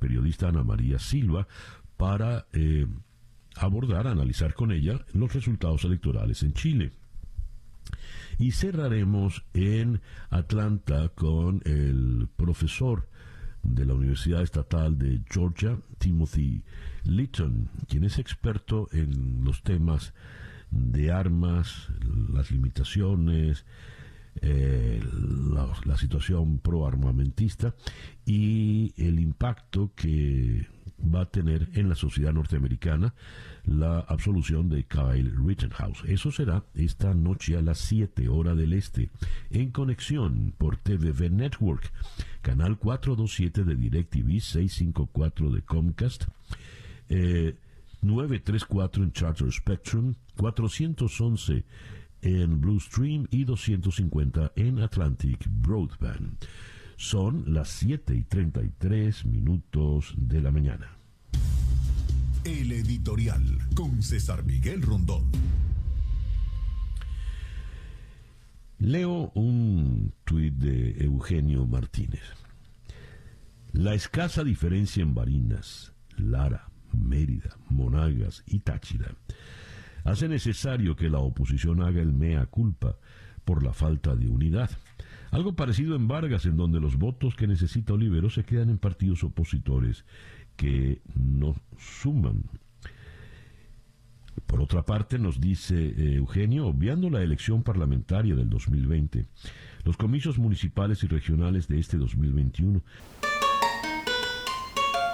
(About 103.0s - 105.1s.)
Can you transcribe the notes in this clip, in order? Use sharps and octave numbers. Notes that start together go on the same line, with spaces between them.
D5
C#5
A#5
D#4
B4
B4
C6
C#5
F5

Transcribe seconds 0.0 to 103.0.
periodista Ana María Silva para eh, abordar, analizar con ella los resultados electorales en Chile. Y cerraremos en Atlanta con el profesor de la Universidad Estatal de Georgia, Timothy Litton, quien es experto en los temas de armas, las limitaciones, eh, la, la, situación pro-armamentista y el impacto que va a tener en la sociedad norteamericana la absolución de Kyle Rittenhouse. Eso será esta noche a las 7 hora del este, en conexión por TVV Network, canal 427 de DirecTV, 654 de Comcast, 934 eh, en Charter Spectrum, 411 en Blue Stream y 250 en Atlantic Broadband. Son las 7 y 33 minutos de la mañana. El editorial con César Miguel Rondón. Leo un tuit de Eugenio Martínez. La escasa diferencia en Barinas, Lara, Mérida, Monagas y Táchira hace necesario que la oposición haga el mea culpa por la falta de unidad. Algo parecido en Vargas, en donde los votos que necesita Olivero se quedan en partidos opositores que no suman. Por otra parte, nos dice eh, Eugenio, obviando la elección parlamentaria del 2020, los comicios municipales y regionales de este 2021